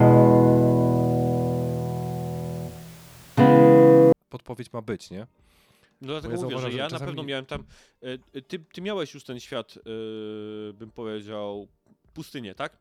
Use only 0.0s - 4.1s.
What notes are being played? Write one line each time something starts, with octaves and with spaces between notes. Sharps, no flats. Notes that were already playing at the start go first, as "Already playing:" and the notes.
Already playing: E2 B2 G#3
C#3 E3 G#3 B3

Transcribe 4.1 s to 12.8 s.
podpowiedź ma być, nie? No dlatego ja mówię, że ja na pewno miałem tam. e, Ty, ty miałeś już ten świat, bym powiedział, pustynię, tak?